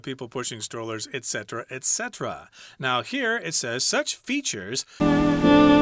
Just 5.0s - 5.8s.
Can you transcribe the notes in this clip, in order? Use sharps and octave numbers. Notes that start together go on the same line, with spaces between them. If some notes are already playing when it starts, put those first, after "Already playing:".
Already playing: E3 G#3 B3 D4
A2 F3 A3 C4 D4 F4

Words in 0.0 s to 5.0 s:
people pushing strollers, etc., etc. Now, here it says such features